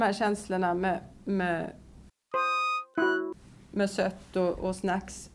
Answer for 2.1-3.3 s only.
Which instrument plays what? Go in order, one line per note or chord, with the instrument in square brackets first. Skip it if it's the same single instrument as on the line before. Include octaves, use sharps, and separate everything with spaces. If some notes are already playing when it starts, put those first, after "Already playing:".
[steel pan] C5 [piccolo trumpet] D#6
[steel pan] E4 F#4 [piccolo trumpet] F#6